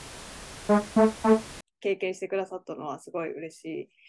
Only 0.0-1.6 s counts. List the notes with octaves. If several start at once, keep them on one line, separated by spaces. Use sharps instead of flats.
G#3
A3
A3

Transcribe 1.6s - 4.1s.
経験してくださったのはすごい嬉しい。